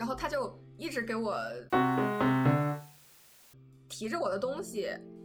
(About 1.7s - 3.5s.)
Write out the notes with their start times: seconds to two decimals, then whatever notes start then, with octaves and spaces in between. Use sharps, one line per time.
1.73 C3 F#4
1.98 G#3
2.21 C3
2.45 D3